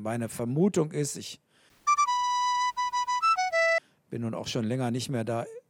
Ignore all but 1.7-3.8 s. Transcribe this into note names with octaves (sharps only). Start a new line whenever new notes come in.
D6
D6
B5
B5
B5
B5
E6
F#5
E5